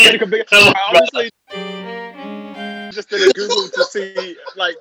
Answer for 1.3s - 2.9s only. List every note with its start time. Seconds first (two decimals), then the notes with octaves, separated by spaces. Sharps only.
1.48 F#3 G4 G#4 D5 G5
1.80 A#3 A#4
2.14 G#3 C#4 D4
2.54 G#3 F5 G5 G6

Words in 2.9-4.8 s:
just did a Google to see like